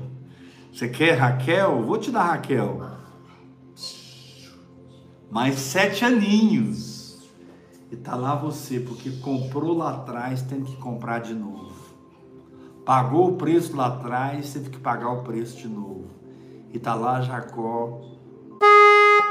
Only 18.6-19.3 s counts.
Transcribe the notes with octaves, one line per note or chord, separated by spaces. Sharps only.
G#4